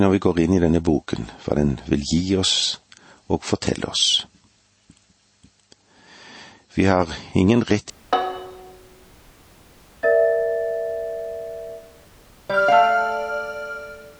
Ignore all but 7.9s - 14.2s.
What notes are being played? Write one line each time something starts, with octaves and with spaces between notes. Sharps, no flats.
F#3 F#5
A#4 D5 E5 A6
G3 D5 F6
A3 F5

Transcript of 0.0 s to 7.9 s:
når vi går inn i denne boken, for den vil gi oss og fortelle oss. Vi har ingen rett